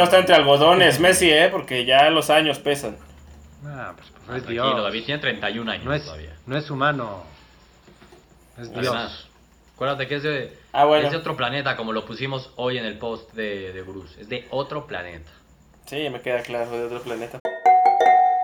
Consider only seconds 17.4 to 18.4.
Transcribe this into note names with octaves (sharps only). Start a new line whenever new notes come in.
E5
F#5
G5
E5
F#5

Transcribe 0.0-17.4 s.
no está entre algodones Messi, eh? Porque ya los años pesan. Ah, pues, pues Ah, es tranquilo, Dios. David tiene 31 años no, es, todavía. no es humano. Es Además, Dios. Acuérdate que es de, Ah, bueno. es de otro planeta, como lo pusimos hoy en el post de, de Bruce. Es de otro planeta. Sí, me queda claro, de otro planeta.